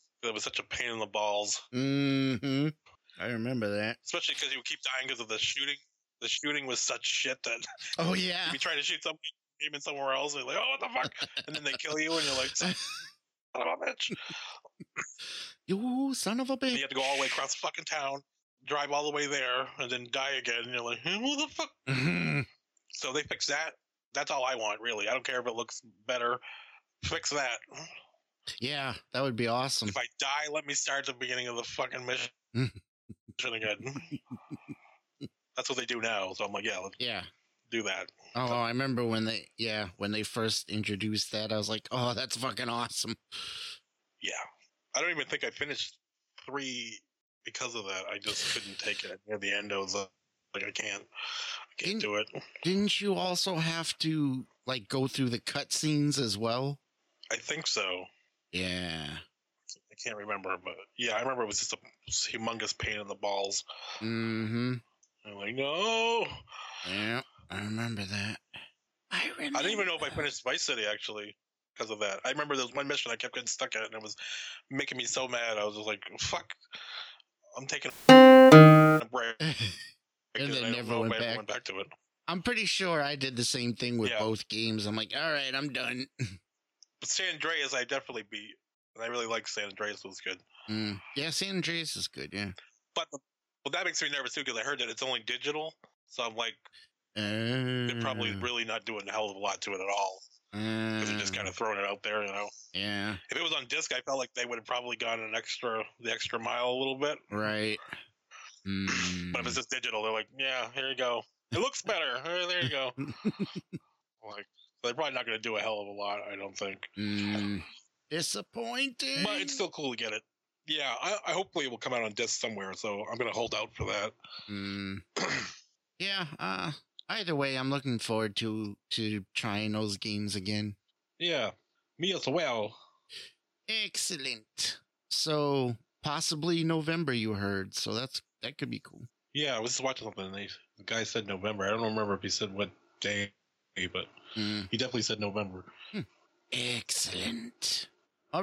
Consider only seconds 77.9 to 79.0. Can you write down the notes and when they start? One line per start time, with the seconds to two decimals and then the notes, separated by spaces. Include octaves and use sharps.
78.09 C4
78.52 D#3